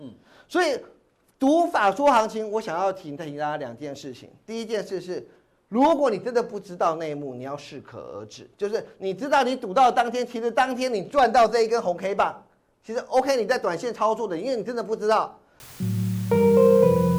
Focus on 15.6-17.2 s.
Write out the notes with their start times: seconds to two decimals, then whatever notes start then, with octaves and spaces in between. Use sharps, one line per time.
15.80 A2 F#3
16.31 G2 E3 G3 A#4
16.57 C5
16.83 F2 C3 F3 B4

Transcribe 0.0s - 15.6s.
嗯，所以赌法说行情，我想要提提大家两件事情。第一件事是。如果你真的不知道内幕，你要适可而止。就是你知道你赌到当天，其实当天你赚到这一根红 K 棒，其实 OK，你在短线操作的，因为你真的不知道，